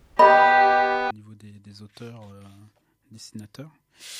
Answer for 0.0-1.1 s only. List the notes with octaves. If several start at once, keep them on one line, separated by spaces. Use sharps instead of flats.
B3 G4 D#5 B5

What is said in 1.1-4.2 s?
niveau des, des auteurs, dessinateurs.